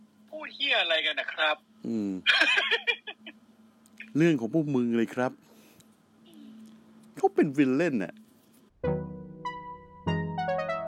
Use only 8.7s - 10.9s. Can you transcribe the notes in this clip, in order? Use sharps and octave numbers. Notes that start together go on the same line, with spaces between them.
E2 D#3 F#3 B4
B5
F#2 E3 G#3 A#5
F#5
C#5
D#5
E5